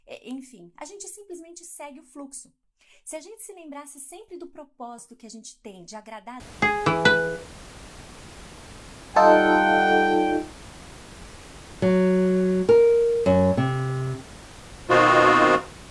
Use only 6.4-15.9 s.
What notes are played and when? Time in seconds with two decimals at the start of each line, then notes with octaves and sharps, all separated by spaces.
6.62 G#4
6.86 E3
7.05 B4
9.16 G3 D#4 F4 A4 F#5 G5
11.82 F#3
12.69 A#4
13.26 F#2
13.57 C3
14.90 B2 D#3 C4 D#4 F4 F#4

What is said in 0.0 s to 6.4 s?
Enfim, a gente simplesmente segue o fluxo. Se a gente se lembrasse sempre do propósito que a gente tem de agradar a